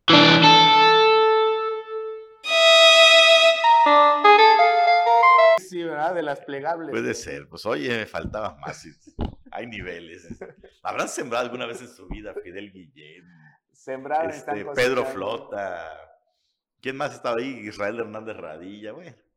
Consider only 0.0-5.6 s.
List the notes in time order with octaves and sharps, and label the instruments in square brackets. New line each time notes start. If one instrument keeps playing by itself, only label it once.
[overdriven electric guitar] E3 D4
A4
[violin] E5 D#6
[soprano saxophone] A#5
D4
G#4
A4
F5
F5
A#4
C6
E5